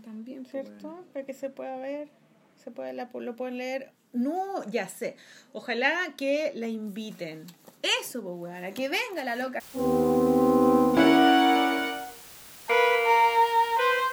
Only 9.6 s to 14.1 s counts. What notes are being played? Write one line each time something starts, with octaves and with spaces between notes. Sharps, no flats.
D#2 B3 C4
C#4 E4 A#4 D5 F#5
A#3 B4
A#4
B4 C5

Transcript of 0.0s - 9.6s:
También, pues, ¿cierto? Para que se pueda ver, se pueda, la, lo pueden leer. No, ya sé. Ojalá que la inviten. Eso, pues, que venga la loca.